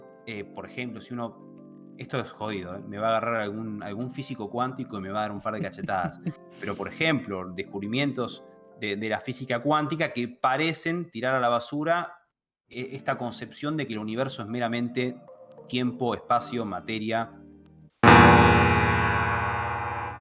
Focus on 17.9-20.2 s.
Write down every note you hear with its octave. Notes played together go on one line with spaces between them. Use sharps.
E2 G2 A#2